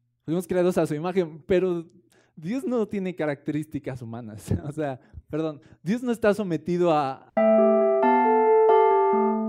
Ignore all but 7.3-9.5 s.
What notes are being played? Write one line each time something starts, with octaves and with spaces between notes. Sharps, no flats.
A3 E5 G5
G4
G4
B3 F5 A5
A4
A4
G4 F5 A5
G4
A3